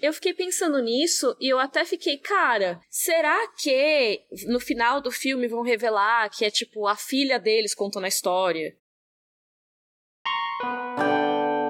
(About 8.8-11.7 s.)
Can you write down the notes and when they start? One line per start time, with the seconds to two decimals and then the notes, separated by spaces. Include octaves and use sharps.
10.26 A#5 C6 C#6
10.60 B3 B4
10.97 D3 D5 G5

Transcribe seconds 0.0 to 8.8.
Eu fiquei pensando nisso e eu até fiquei, cara, será que no final do filme vão revelar que é tipo a filha deles contando a história?